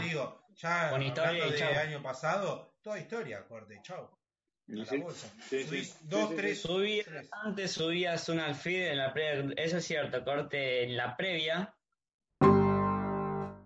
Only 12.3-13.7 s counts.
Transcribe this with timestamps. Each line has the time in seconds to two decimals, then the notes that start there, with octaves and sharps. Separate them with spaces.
12.41 G1 G3 C6